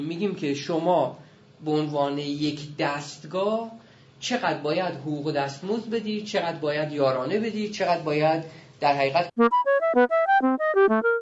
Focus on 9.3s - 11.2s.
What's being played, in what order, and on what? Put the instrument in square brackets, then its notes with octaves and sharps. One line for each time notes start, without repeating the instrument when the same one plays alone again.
[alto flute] A#3
B5
C#5
E5
B3
E5
G5
C4
D#5
G4
A3
A#4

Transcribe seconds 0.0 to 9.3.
میگیم که شما به عنوان یک دستگاه چقدر باید حقوق دستمزد بدی چقدر باید یارانه بدی چقدر باید در حقیقت